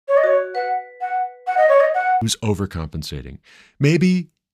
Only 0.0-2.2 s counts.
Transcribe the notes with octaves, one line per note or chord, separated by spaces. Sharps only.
C#5
D#5
F#4 C#5
B4 F#5
F#5
F#5
D#5
C#5
D#5
F#5